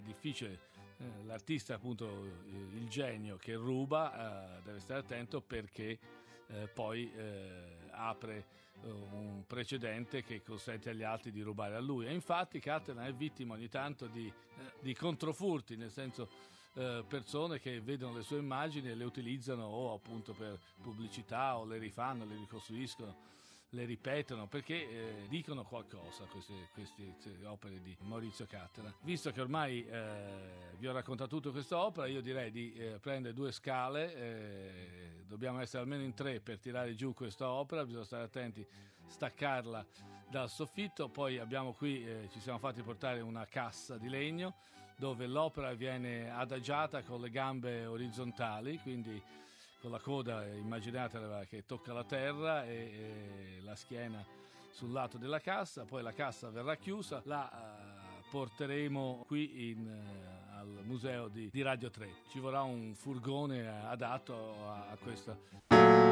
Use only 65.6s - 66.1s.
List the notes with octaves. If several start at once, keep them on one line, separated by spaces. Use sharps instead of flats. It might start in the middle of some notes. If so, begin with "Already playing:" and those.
A#2 F#3 A3